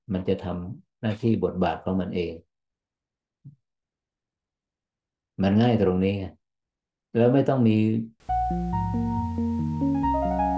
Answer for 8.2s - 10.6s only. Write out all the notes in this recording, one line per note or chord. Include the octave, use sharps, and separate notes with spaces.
A#1 F#5
F3
G#2 A#5
A#3
F2
A#3
D#3
C#4
G#5
C2 A#5
D#5
F#3 F5
F#5
G#5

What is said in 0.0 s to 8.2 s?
มันจะทำ หน้าที่บทบาทของมันเองมันง่ายตรงนี้ไงแล้วไม่ต้องมี